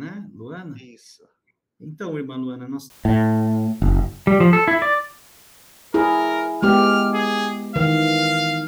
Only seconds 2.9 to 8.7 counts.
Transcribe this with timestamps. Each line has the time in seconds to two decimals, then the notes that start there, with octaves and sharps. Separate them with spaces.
3.05 A2
3.82 F#1
4.27 G3
4.40 F3
4.53 A4
4.68 E4
4.82 D5
5.94 E4 G#4 A#4
6.62 G#3 B3 G4 F6
7.14 G#4
7.76 D#3 E3 F5